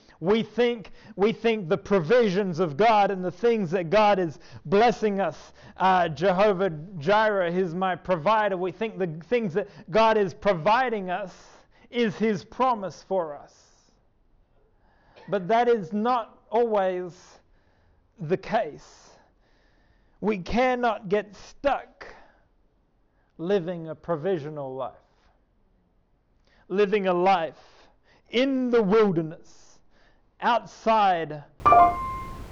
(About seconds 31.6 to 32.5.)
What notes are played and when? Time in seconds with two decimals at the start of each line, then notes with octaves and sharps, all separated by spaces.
31.66 D6
31.72 F5
31.79 C6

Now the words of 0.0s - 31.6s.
We think, we think the provisions of God and the things that God is blessing us, uh, Jehovah Jireh is my provider. We think the things that God is providing us is His promise for us. But that is not always the case. We cannot get stuck living a provisional life, living a life in the wilderness, outside